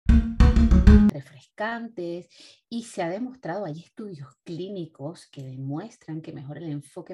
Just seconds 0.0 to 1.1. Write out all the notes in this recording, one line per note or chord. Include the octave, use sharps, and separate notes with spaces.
A#3
B3
A#3
F#3
G#3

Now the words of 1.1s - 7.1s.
refrescantes y se ha demostrado, hay estudios clínicos que demuestran que mejora el enfoque